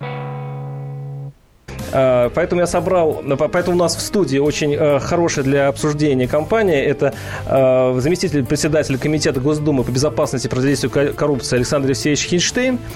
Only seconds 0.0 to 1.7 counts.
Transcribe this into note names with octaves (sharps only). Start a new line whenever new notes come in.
C#3 B4 F#5